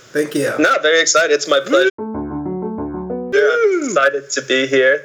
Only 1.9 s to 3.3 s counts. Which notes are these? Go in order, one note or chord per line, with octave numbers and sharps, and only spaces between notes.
A3
D2
D3
F#3
A3
D2
F#3
B3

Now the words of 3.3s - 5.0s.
Woo! I'm excited to be here.